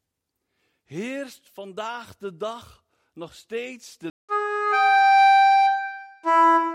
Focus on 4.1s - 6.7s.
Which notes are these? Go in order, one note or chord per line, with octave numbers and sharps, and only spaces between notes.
G#4
G5
E4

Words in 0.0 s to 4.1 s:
Heerst vandaag de dag nog steeds de